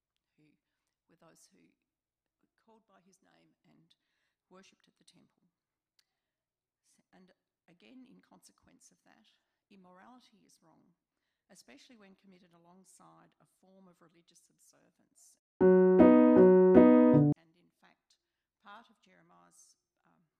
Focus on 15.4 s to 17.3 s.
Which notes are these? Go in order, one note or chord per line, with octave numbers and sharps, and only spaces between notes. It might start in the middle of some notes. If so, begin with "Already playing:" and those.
F#3
B3 D#4
F#3
B3 D#4
D3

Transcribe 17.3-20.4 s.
And in fact, part of Jeremiah's um,